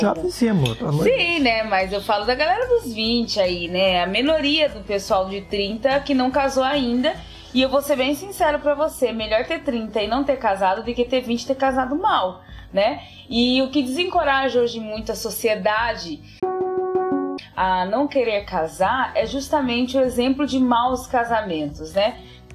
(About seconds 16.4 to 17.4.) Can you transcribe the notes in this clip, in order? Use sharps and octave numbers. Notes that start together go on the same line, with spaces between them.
F#4
F#4
F#4
F#4
C#4